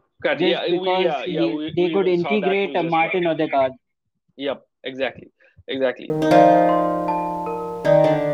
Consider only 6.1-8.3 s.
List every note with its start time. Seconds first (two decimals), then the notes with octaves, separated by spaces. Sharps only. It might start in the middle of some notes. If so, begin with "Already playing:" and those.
Already playing: D#3 A#4
6.22 D#4
6.31 F3 F4 D5
6.69 C6
7.08 A5
7.46 A#4
7.85 D#3 D#4 D5
8.04 D3 D4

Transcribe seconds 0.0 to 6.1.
Cut, just yeah, because we, yeah, yeah, we, they we could integrate Martin Odegaard. Yep, exactly exactly.